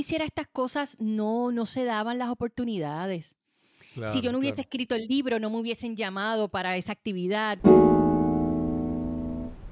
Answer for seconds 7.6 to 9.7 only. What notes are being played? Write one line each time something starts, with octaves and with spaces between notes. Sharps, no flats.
E2 A3 A#3 D#4 F#4 G#4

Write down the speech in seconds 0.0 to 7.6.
hiciera estas cosas, no, no se daban las oportunidades. Claro, si yo no hubiese claro. escrito el libro, no me hubiesen llamado para esa actividad.